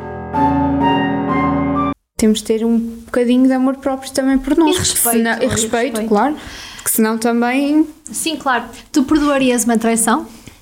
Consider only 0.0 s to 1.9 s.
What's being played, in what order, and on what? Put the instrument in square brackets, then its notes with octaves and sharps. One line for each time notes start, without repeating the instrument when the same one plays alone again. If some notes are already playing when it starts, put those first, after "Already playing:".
Already playing: [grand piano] E1
[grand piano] E2 C#3 [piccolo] A5
[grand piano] E1 [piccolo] A#5
[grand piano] E2 C#3 [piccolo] C6
[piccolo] D6